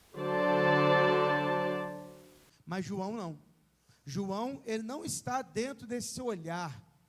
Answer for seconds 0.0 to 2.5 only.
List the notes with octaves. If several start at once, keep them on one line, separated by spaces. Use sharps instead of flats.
D3 F#3 C5 D5 A5